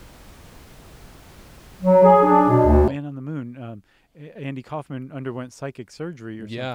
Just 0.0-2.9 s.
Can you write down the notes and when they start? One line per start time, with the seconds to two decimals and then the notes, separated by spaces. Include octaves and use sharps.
1.83 F#3
2.03 G#4
2.23 D4
2.48 B2
2.64 D2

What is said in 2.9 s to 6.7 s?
Man on the Moon. Um, Andy Kaufman underwent psychic surgery or Yeah.